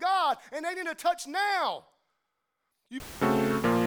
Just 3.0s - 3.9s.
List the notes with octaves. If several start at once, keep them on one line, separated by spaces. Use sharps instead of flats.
C#3 A3 C4 F#4 A4
A#2 F3 A#3 F4